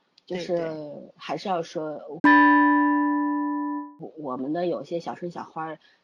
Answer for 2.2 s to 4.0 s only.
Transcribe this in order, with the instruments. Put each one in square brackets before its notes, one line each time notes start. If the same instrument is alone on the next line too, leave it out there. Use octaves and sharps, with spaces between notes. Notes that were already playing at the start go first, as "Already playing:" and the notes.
[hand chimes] D4 B5 A6